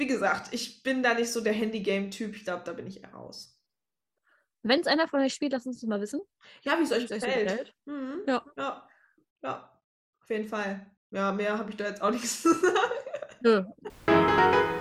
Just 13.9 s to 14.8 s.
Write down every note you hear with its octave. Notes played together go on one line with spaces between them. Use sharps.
F#2 E3 G#3 E4 G#4
G#4
F#4 A#4
G#4 B4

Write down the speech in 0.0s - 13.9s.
Wie gesagt, ich bin da nicht so der Handy-Game-Typ. Ich glaube, da bin ich eher raus. Wenn es einer von euch spielt, lasst uns das mal wissen. Ja, wie es euch gefällt. Mhm. Ja. ja. Ja. Auf jeden Fall. Ja, mehr habe ich da jetzt auch nichts zu sagen. Nö,